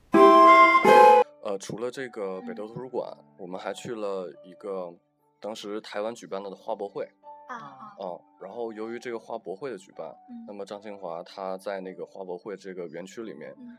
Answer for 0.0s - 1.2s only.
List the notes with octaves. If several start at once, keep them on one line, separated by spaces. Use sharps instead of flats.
E4 G4 C6
F5
A4 B4 C5 G#5